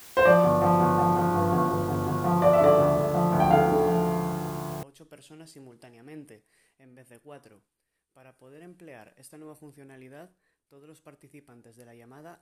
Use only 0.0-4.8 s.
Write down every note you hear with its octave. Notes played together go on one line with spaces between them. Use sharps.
C5
F3 D5
G1
F3
G1
F3
F3
G2
G1
G1
G1
G1
F3
F3 D5
E5
D3 D5
D2
D2
F3
D2
G5
D3 F5
D3
F3